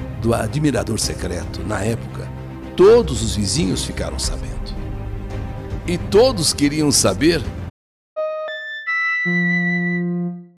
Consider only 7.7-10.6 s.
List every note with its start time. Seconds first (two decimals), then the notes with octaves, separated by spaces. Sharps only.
8.16 D#5
8.48 A6
8.87 E6 B6
9.25 F3